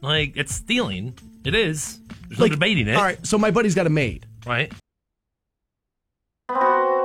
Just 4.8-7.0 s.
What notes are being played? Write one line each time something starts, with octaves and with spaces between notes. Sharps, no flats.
B3
C4
F#4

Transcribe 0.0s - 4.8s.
Like, it's stealing. It is. There's no debating it. All right, so my buddy's got a maid, Right.